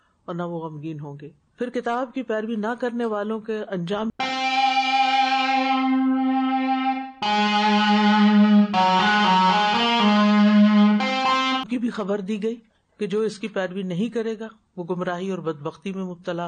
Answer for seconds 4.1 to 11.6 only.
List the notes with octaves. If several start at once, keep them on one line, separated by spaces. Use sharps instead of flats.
C4
G#3
F#3
G#3
F#3
G#3
A#3
G#3
C4
C4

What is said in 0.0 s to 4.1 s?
اور نہ وہ غمگین ہوں گے۔ پھر کتاب کی پیروی نہ کرنے والوں کے انجام